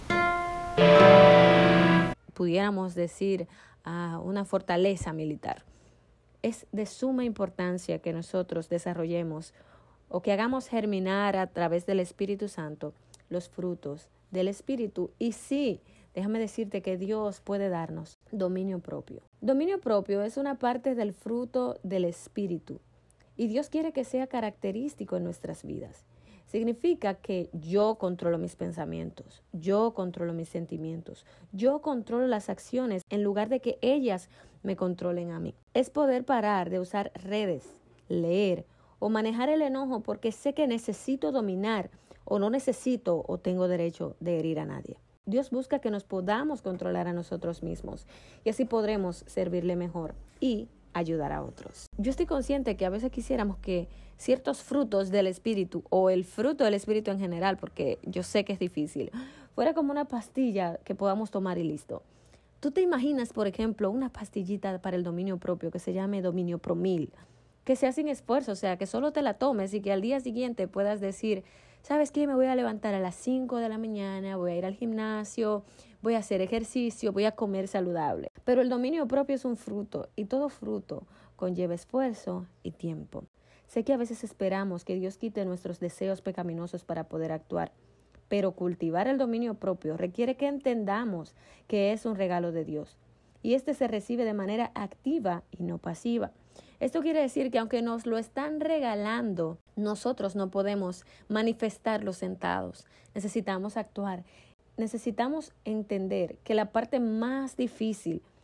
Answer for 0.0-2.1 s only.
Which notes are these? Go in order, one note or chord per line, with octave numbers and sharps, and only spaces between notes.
F4
F3 E4 A4 D5
B2 G3 C4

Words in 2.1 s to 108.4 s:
pudiéramos decir, una fortaleza militar. Es de suma importancia que nosotros desarrollemos o que hagamos germinar a través del Espíritu Santo los frutos del Espíritu. Y sí, déjame decirte que Dios puede darnos dominio propio. Dominio propio es una parte del fruto del Espíritu y Dios quiere que sea característico en nuestras vidas. Significa que yo controlo mis pensamientos, yo controlo mis sentimientos, yo controlo las acciones en lugar de que ellas me controlen a mí. Es poder parar de usar redes, leer o manejar el enojo porque sé que necesito dominar o no necesito o tengo derecho de herir a nadie. Dios busca que nos podamos controlar a nosotros mismos y así podremos servirle mejor y ayudar a otros. Yo estoy consciente que a veces quisiéramos que ciertos frutos del Espíritu o el fruto del Espíritu en general, porque yo sé que es difícil, fuera como una pastilla que podamos tomar y listo. Tú te imaginas, por ejemplo, una pastillita para el dominio propio que se llame dominio promil, que sea sin esfuerzo, o sea, que solo te la tomes y que al día siguiente puedas decir, ¿sabes qué? Me voy a levantar a las 5 de la mañana, voy a ir al gimnasio, voy a hacer ejercicio, voy a comer saludable. Pero el dominio propio es un fruto y todo fruto conlleva esfuerzo y tiempo. Sé que a veces esperamos que Dios quite nuestros deseos pecaminosos para poder actuar, pero cultivar el dominio propio requiere que entendamos que es un regalo de Dios y este se recibe de manera activa y no pasiva. Esto quiere decir que aunque nos lo están regalando, nosotros no podemos manifestarlo sentados. Necesitamos actuar. Necesitamos entender que la parte más difícil